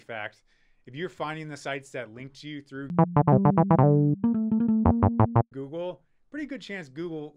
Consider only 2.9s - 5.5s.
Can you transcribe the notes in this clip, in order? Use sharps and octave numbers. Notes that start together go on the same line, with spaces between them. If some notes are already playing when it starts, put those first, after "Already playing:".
Already playing: F3
E3
D3
D3
C3 G3
D3
E3
E3
C3
D3
A#3
A3
A3
A#3
A3
F2 A#3
G2
A2
A#2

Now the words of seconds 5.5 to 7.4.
Google, pretty good chance Google